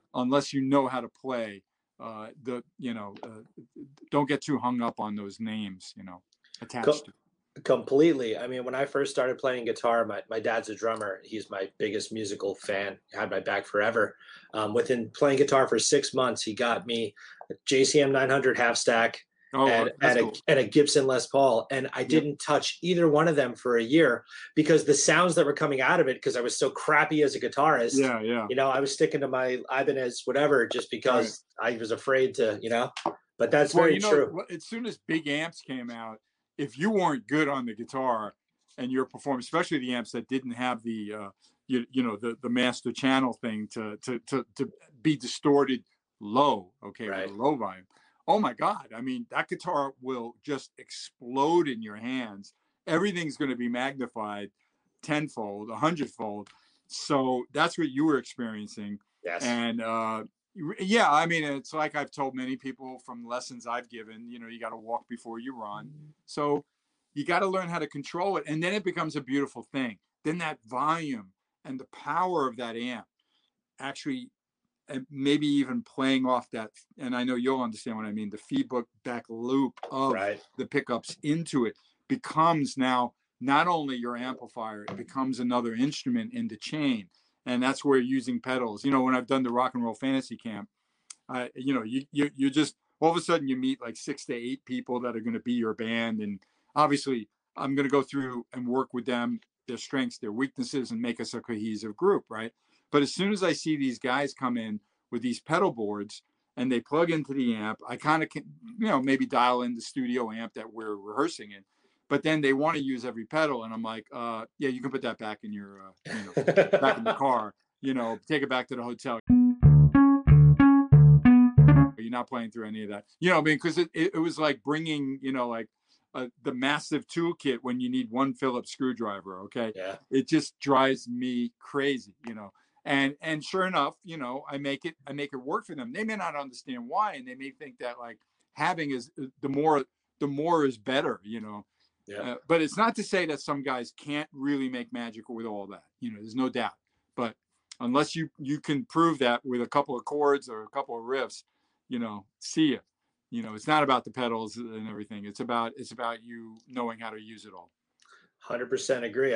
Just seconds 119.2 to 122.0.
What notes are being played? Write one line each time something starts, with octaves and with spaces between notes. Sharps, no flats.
B3
D2 D3
C#4
D2 D3
C#4
D2 D3
B3
D2 D3
D4
C#4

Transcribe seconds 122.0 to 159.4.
You're not playing through any of that. You know, I mean, because it, it, it was like bringing, you know, like uh, the massive toolkit when you need one Phillips screwdriver. Okay, Yeah. it just drives me crazy, you know. And and sure enough, you know, I make it I make it work for them. They may not understand why, and they may think that like having is uh, the more the more is better, you know. Yeah. Uh, but it's not to say that some guys can't really make magic with all that. You know, there's no doubt. But unless you you can prove that with a couple of chords or a couple of riffs, you know, see it. You know, it's not about the pedals and everything. It's about it's about you knowing how to use it all. Hundred percent agree.